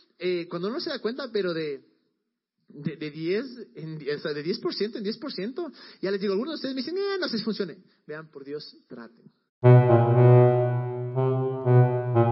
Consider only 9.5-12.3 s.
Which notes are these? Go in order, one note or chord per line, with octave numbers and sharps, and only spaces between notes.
B2
A#2
B2
C3
B2
A#2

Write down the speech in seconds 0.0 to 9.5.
eh, cuando uno se da cuenta, pero de, de, de 10, en, o sea, de 10% en 10%. Ya les digo, algunos de ustedes me dicen, eh, no sé si funcione. Vean, por Dios, traten.